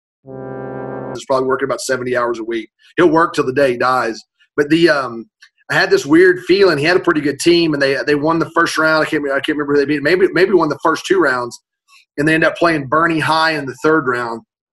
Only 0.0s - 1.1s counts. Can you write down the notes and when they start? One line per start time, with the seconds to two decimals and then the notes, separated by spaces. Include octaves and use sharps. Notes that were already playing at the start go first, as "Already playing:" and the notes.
0.25 C#2 C3 G3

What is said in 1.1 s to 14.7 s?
It's probably working about seventy hours a week. He'll work till the day he dies. But the um, I had this weird feeling. He had a pretty good team, and they they won the first round. I can't I can't remember who they beat. Maybe maybe won the first two rounds, and they end up playing Boerne High in the third round